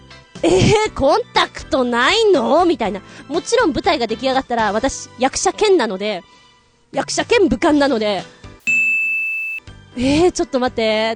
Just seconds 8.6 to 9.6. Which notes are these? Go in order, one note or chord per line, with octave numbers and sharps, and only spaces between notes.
E7